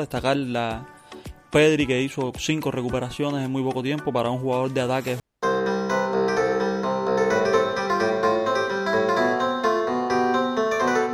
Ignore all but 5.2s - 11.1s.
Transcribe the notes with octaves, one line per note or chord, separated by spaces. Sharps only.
C2 C5
G3
C3 B4
C2
G4
C2 A4
G3
C3
C2
A4
A2 B4
G4
C4 A4
G3 G4
F4
A2 G4
A2 F4
C4
G4
G3
E4
A2
F4
B2 E4
C4
A3 F4
B2
B2 G4
C4
A3
D5
B2 C5
B4
A4